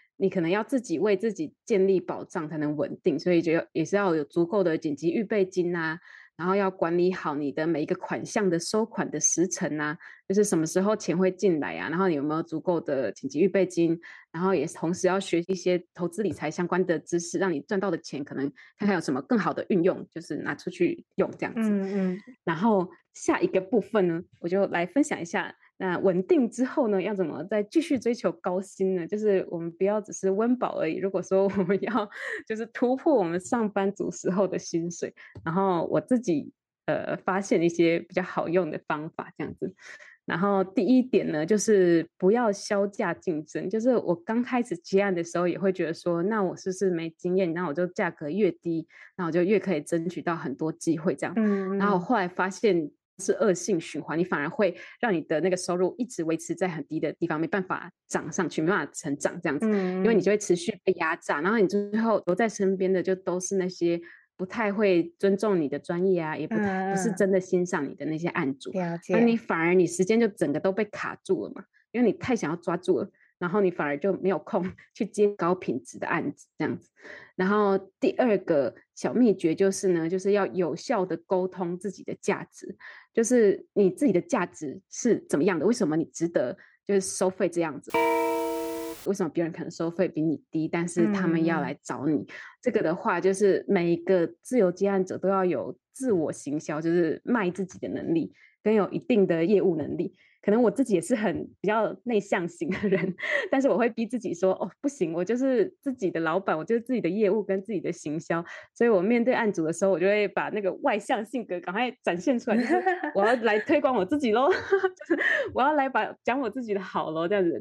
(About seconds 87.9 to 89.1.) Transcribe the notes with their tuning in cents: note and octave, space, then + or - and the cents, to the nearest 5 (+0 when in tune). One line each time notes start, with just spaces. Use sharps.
E4 +0 A#4 +0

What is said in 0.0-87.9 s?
你可能要自己为自己建立保障才能稳定，所以就要也是要有足够的紧急预备金啊。然后要管理好你的每一个款项的收款的时程啊，就是什么时候钱会进来啊，然后你有没有足够的紧急预备金，然后也同时要学习一些投资理财相关的知识，让你赚到的钱可能看看有什么更好的运用，就是拿出去用这样子。嗯嗯。然后下一个部分呢，我就来分享一下。那稳定之后呢，要怎么再继续追求高薪呢？就是我们不要只是温饱而已。如果说我们要就是突破我们上班族时候的薪水，然后我自己呃发现一些比较好用的方法，这样子。然后第一点呢，就是不要削价竞争。就是我刚开始接案的时候，也会觉得说，那我是不是没经验？那我就价格越低，那我就越可以争取到很多机会，这样。嗯。然后我后来发现。是恶性循环，你反而会让你的那个收入一直维持在很低的地方，没办法涨上去，没办法成长这样子，嗯、因为你就会持续被压榨，然后你最后留在身边的就都是那些不太会尊重你的专业啊，也不太、嗯、不是真的欣赏你的那些案主，那你反而你时间就整个都被卡住了嘛，因为你太想要抓住了。然后你反而就没有空 去接高品质的案子，这样子。然后第二个小秘诀就是呢，就是要有效的沟通自己的价值，就是你自己的价值是怎么样的？为什么你值得就是收费这样子？